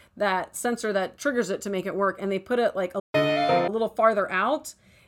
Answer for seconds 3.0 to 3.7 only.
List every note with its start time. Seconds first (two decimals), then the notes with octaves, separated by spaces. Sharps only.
3.14 D3 D#5
3.37 F5
3.48 F3 C4 F4 A#4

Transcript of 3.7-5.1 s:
little farther out